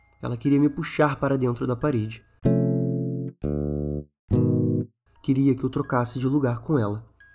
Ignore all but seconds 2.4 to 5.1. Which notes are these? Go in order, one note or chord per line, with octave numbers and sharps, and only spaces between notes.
C3 F3 A3 C#4
D2
G#2 B2 D#3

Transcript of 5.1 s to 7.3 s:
queria que eu trocasse de lugar com ela.